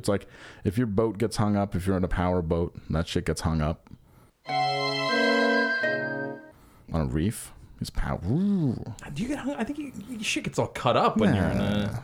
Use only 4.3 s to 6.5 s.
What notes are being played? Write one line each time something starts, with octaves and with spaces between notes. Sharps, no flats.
C#3 E5 F#5 C6
A#3 C#4 B4 G6
A#2 C#3 D#4 D#5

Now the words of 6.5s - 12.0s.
on a reef. It's power. Ooh. Do you get? hung- I think you, your shit gets all cut up when you're in a.